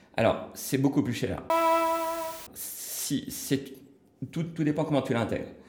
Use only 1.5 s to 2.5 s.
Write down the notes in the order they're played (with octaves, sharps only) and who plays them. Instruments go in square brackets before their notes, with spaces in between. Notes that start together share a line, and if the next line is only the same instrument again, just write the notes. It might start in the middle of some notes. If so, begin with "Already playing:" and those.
Already playing: [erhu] E4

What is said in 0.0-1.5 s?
Alors, c'est beaucoup plus cher.